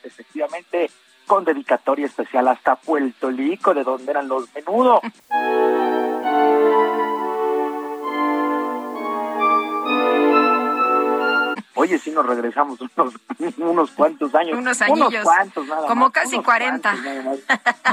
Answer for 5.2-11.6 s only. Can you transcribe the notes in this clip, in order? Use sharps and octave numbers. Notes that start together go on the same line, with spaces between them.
B3 D#4 F#4 A4 G#5
G5
A3 D4 F4 A4 F#5
B5
D4 F#4 A4
B3 D4 F4 A4 C6
A#3 D#4 G#4 C#6
D6
B3 D4 F4 A4 D#6
E6
B3 D4 F#4 A4 E6
F6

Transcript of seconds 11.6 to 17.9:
Oye, sí nos regresamos unos, unos cuantos años. Unos años. cuantos, nada Como más, casi unos 40. cuantos, más.